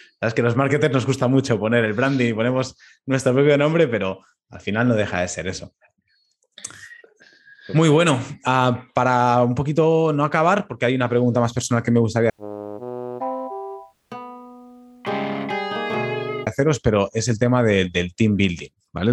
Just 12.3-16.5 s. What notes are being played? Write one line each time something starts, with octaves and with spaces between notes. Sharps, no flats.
G#2
B2
C4 E5 G5 B5
G4
B3
G#2 C#3 G3 G#3
G3 G#4
A#3 D#4
B2 D3 A3